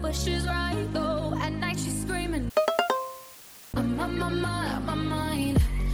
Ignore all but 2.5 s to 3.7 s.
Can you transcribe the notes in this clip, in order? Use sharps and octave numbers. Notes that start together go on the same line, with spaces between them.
D#5
E5
F5
C5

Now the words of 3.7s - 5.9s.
I'm on my mind, my mind.